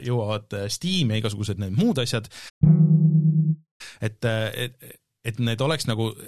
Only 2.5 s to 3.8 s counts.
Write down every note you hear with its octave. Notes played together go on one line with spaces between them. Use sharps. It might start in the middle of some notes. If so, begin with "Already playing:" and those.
D#3 E3 F#3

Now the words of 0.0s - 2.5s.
jõuavad Steam ja igasugused need muud asjad,